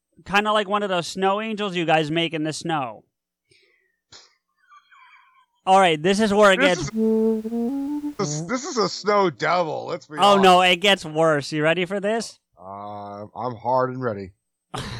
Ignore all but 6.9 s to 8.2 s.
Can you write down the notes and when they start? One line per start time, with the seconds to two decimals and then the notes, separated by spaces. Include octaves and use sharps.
6.93 A3
7.43 A3
7.50 A#3
7.69 C#4
7.88 D4
8.02 D4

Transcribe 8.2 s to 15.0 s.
is a this is a snow devil. Let's be. oh honest. no, it gets worse. You ready for this? Uh, I'm hard and ready.